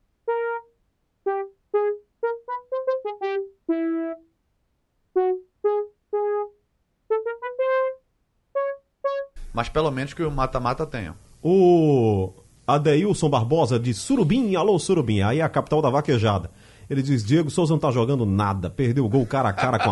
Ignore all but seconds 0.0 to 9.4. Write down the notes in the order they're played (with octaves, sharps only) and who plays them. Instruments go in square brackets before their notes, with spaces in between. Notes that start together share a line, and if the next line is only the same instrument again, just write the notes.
[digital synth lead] A#4
G4
G#4
A#4
B4
C5
C5
G#4
G4
E4
F#4
G#4
G#4
A4
A#4
B4
C5
C#5
C#5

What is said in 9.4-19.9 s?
mas pelo menos que o mata-mata tenha. O Adeilson Barbosa de Surubim, alô Surubim, aí é a capital da vaquejada. Ele diz: Diego Souza não tá jogando nada, perdeu o gol cara a cara com